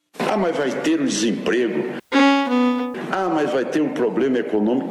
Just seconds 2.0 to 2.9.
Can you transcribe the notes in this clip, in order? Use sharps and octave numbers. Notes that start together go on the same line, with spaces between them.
C#4
B3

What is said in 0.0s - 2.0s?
Ah, mas vai ter o desemprego.